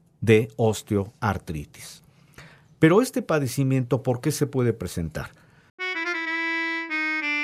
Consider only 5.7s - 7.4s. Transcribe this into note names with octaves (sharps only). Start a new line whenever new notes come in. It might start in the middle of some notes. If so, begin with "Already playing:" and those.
F#4
E4
F4
E4
E4
D#4
D4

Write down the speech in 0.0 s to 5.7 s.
de osteoartritis. Pero este padecimiento, ¿por qué se puede presentar?